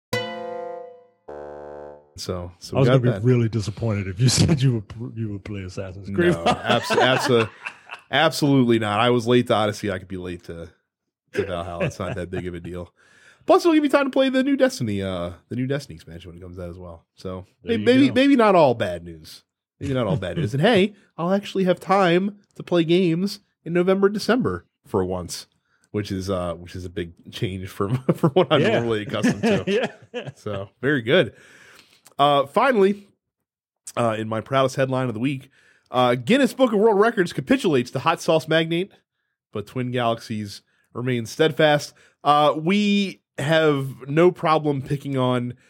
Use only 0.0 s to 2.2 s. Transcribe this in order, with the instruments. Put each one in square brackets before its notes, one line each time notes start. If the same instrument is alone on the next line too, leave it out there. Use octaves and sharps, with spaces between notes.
[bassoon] F3 [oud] B4
[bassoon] D2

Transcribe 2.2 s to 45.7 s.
So, so I was gonna that. be really disappointed if you said you would you would play Assassin's Creed. No, abs- abso- absolutely not. I was late to Odyssey. I could be late to, to Valhalla. It's not that big of a deal. Plus, it'll give me time to play the new Destiny, uh, the new Destiny expansion when it comes out as well. So There maybe maybe, not all bad news. Maybe not all bad news. And hey, I'll actually have time to play games in November, December for once, which is uh, which is a big change from from what I'm Yeah. normally accustomed to. yeah. So very good. Uh, finally, uh, in my proudest headline of the week, uh, Guinness Book of World Records capitulates to hot sauce magnate, but Twin Galaxies remain steadfast. Uh, we have no problem picking on